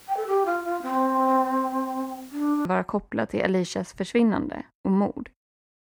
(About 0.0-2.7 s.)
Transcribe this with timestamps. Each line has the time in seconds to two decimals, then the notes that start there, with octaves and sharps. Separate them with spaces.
0.08 G5
0.17 A4
0.27 G4
0.46 F4
0.64 F4
0.82 C4
2.31 D4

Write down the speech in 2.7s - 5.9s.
vara kopplat till Alicias försvinnande och mord.